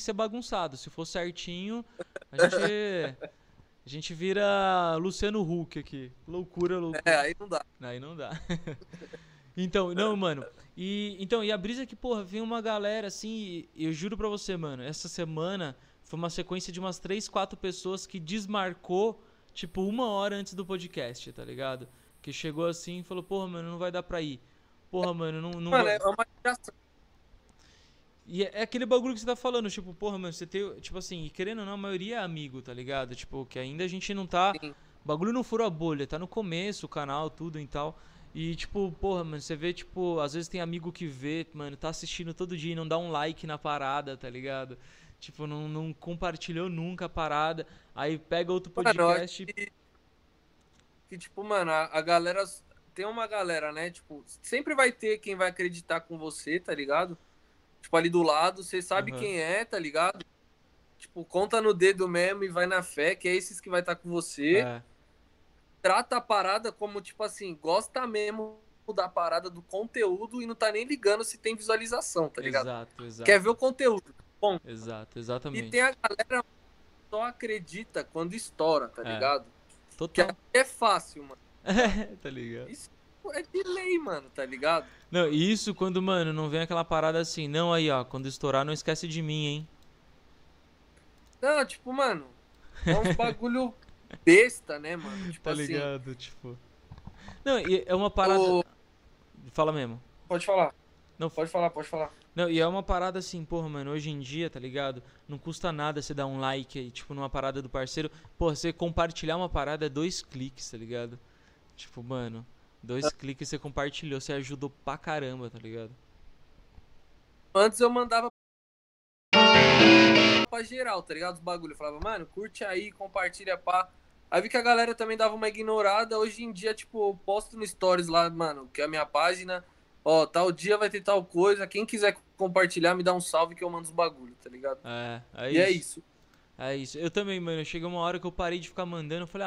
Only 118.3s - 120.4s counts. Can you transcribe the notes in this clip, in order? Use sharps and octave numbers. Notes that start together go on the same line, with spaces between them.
G3 A3 A#4
E2 C3
A2 A#3 B4 F5 F#5
D#4 A#4 E5